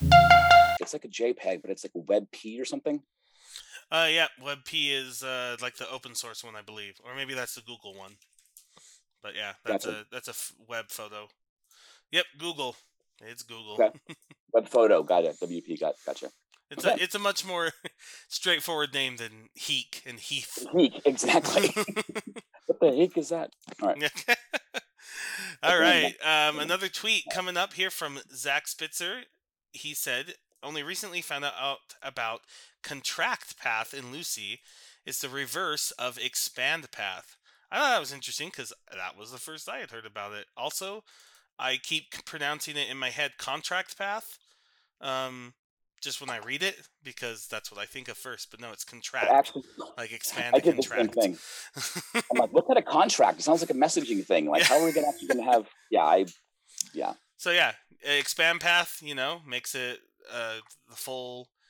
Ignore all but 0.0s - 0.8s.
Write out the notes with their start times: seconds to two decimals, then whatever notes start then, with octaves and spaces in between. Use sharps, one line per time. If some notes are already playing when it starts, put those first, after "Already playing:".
Already playing: E2 C#3
0.12 F5
0.30 F5
0.51 F5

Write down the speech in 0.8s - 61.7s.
It's like a JPEG, but it's like a WebP or something. Uh, yeah, WebP is uh, like the open source one, I believe, or maybe that's the Google one. But yeah, that's Gotcha. a that's a f- web photo. Yep, Google. It's Google. Okay. Web photo, got it. WP, got gotcha. It's Okay. a it's a much more straightforward name than Heek and Heath. Heek, exactly. what the heck is that? All right. All right. Um, another tweet coming up here from Zac Spitzer. He said, "Only recently found out about contract path in Lucee is the reverse of expand path. I thought that was interesting because that was the first I had heard about it. Also, I keep pronouncing it in my head contract path, um, just when I read it because that's what I think of first. But no, it's contract, Actually, like expand I did the same thing. I'm like, what kind of contract? It sounds like a messaging thing. Like, Yeah. how are we gonna actually gonna have? Yeah, I, yeah, So yeah, expand path, you know, makes it uh, the full